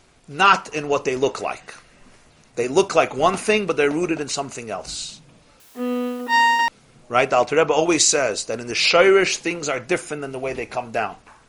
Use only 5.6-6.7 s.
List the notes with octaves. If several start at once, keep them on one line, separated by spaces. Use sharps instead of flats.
B3
A#5